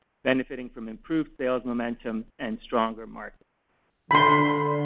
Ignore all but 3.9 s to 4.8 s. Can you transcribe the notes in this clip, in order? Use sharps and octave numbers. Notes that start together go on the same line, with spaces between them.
D3 B5 C6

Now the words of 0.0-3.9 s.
benefiting from improved sales momentum and stronger markets.